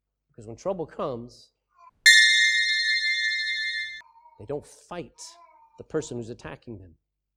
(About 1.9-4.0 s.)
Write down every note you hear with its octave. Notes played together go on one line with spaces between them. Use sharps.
A6 A#6 C7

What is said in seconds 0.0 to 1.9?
because when trouble comes,